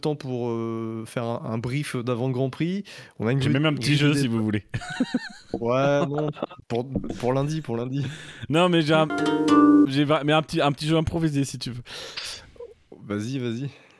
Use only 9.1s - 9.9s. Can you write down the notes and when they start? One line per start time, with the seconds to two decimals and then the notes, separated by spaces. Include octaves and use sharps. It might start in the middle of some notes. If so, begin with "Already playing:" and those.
Already playing: G2 F4
9.18 D#3
9.26 D#4
9.48 G2 D4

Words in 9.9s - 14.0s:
j'ai va- mais un petit un petit jeu improvisé si tu veux. Vas-y, vas-y.